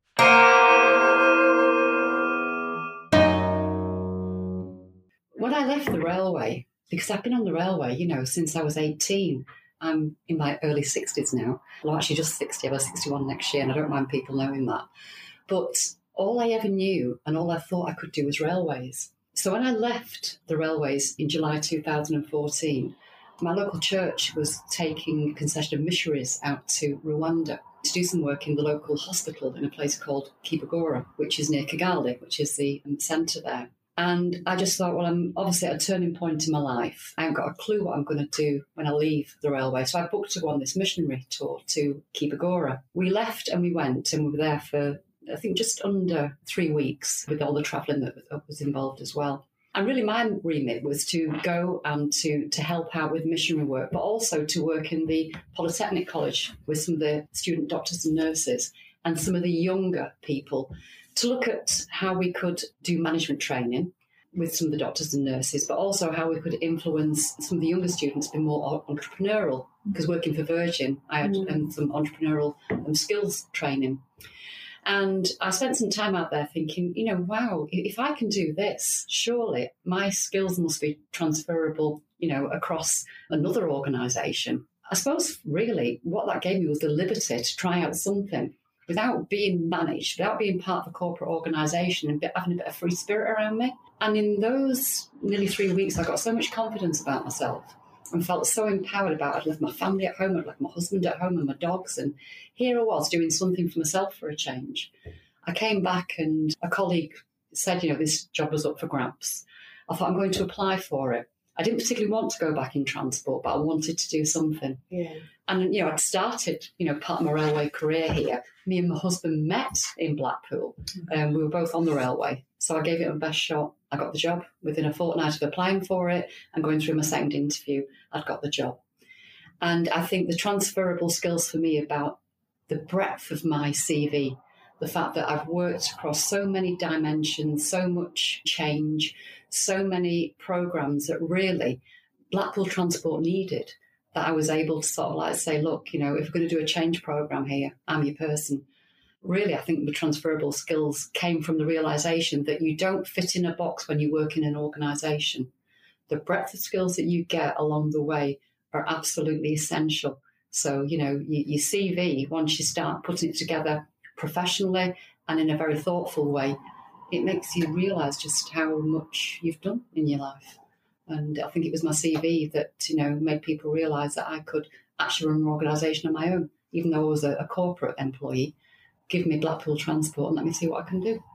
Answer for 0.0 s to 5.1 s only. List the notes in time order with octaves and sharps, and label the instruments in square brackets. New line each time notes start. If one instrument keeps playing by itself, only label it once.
[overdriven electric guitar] E2 F#5 [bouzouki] A#3 [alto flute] C5 [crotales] D6 F6 D#7
[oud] F#2 D#4